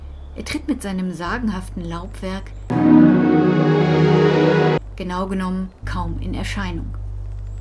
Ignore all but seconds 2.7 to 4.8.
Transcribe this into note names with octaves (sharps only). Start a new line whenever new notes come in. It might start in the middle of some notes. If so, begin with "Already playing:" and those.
Already playing: E2 B2 F#3 B3 C#4 D#4
E2 D#3 F#3 F#4
G#4
A#4
B4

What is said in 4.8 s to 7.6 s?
genau genommen kaum in Erscheinung.